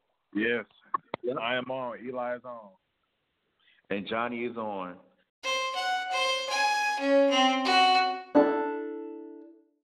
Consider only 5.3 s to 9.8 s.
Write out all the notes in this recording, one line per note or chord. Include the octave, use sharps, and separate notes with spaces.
C5
F#5
C5
G#5
C#4
C4
F#4
D4 E4 A4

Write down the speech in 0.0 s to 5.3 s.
Yes, I am on. Eli is on. And Johnnie is on.